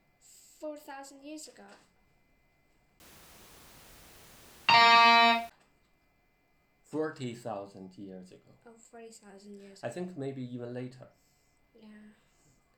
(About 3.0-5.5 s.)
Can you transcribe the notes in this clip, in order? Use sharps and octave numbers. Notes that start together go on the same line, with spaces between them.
F5 A#5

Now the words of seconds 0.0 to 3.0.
four thousand years ago.